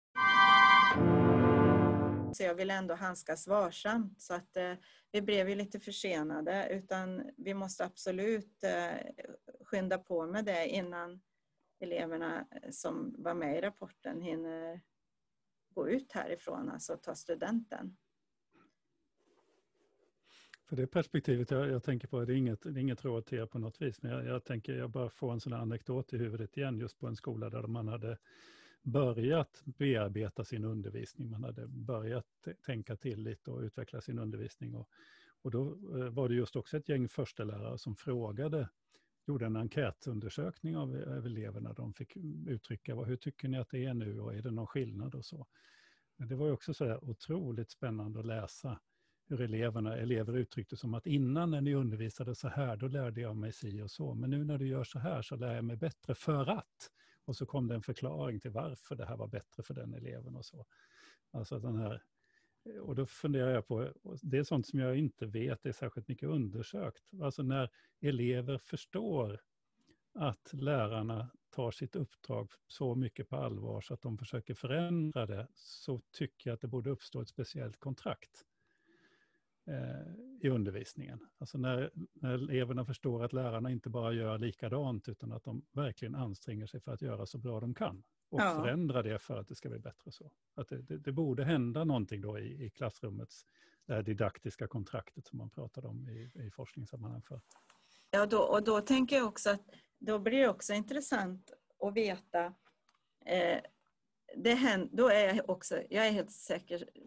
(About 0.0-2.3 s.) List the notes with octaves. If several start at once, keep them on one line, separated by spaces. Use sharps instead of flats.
G5 B5 C6 D6 G6
F2 G#2 B2 D3 F3